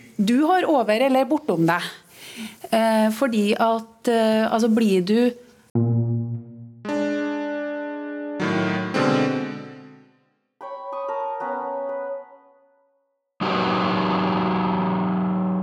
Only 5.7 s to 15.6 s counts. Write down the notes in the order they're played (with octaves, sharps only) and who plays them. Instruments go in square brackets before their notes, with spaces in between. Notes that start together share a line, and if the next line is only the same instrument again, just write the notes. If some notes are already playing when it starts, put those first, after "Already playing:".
[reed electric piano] A#2
[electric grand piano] G#3 D4
A2 D#3 F#3
B2 D3 G#3 C4
[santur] C#5 G5 B5
C#6 D#6
A#4 A5
B3 C#4 B4 A#5
B4
[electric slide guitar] F#3 D#4 F#4 G4 A#4 B4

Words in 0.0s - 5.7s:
du har over eller bortom deg. Eh, fordi at eh, altså blir du,